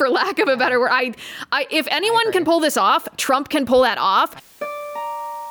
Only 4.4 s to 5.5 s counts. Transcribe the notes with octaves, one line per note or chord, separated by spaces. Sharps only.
D5
A#5